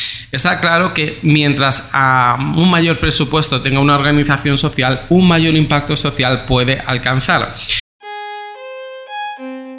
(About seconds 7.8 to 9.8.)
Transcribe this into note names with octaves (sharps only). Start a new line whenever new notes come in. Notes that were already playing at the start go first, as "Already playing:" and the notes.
G#4
C5
G#5
C4